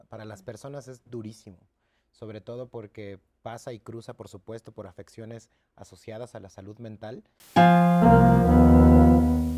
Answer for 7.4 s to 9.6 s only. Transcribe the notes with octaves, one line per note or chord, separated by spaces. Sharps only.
F3 F4 G#5
C2 A#3
D#2 B3